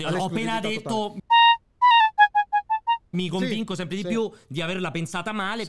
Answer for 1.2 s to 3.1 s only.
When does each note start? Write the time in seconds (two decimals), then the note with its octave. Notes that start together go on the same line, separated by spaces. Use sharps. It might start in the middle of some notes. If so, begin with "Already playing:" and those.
1.30 A#5
1.82 B5
1.91 A#5
2.00 A5
2.18 G#5
2.35 G#5
2.52 G#5
2.70 A5
2.87 A#5